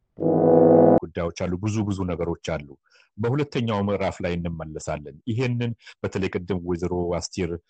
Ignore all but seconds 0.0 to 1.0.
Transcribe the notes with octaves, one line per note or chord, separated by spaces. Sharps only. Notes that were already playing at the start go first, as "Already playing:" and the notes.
G#1 G#2 E3 B3